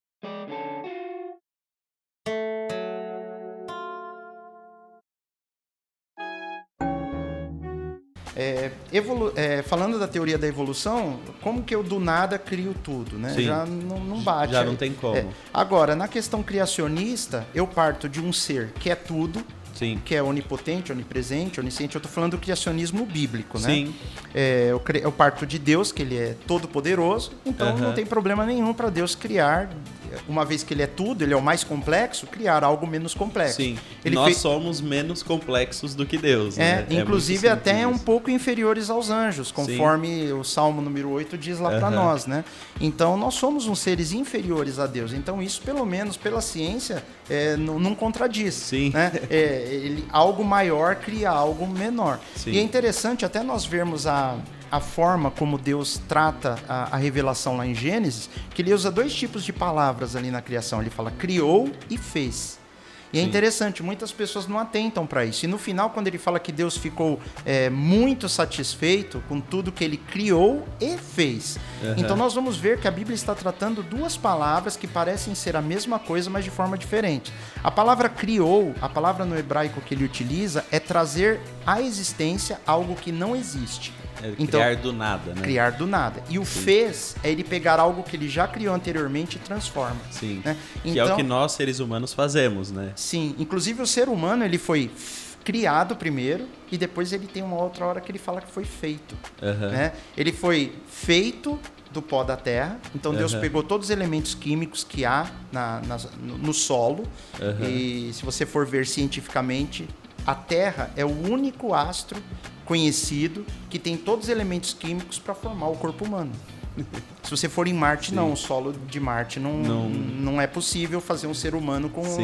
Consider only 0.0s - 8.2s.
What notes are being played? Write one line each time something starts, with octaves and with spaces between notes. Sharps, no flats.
G#3 D5
D3 C#4 A4
F4 F#4
A3
F#3
F4
F#3 E4 G#5
C#2 G#2 D3 E3 C#4 C#5 G5
D#2 E3
F#4